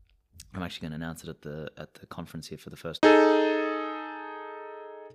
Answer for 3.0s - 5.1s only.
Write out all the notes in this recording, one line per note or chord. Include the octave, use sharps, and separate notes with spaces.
D#4 G#4 A4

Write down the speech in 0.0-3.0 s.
I'm actually going to announce it at the at the conference here for the first